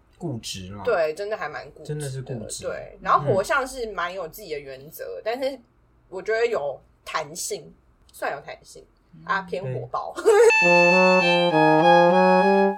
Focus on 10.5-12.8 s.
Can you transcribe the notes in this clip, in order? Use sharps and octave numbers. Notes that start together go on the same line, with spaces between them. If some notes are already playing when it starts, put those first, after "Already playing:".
Already playing: A5
F3
F#3
F3 G5
D#3 G#5
F3 G#5
F#3 G#5
G3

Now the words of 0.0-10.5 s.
固执了。对，真的还蛮固执，真的是固执。对，然后火象是蛮有自己的原则，嗯、但是我觉得有弹性，算有弹性、嗯、啊，偏火爆，